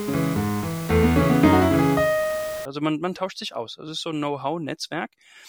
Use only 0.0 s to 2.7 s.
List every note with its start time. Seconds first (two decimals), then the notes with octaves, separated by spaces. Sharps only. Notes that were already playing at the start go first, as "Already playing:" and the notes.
Already playing: G#3
0.08 C#3
0.13 E3
0.36 G#2
0.63 E3
0.89 E2 A3
1.03 B3
1.16 C#3 E3 C#4
1.30 B3
1.43 F#2 D#4
1.53 F#4
1.62 E4
1.71 C#3 E3
1.79 G#4
1.97 D#5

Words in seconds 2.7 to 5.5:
Also man, man tauscht sich aus. Also es ist so ein Know-how-Netzwerk.